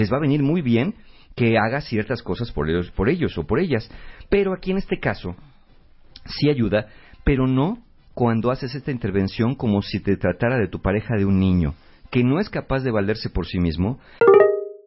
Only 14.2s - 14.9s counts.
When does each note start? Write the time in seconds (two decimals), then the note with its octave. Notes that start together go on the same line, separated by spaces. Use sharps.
14.21 A#4
14.27 G4
14.34 G#4
14.40 D#5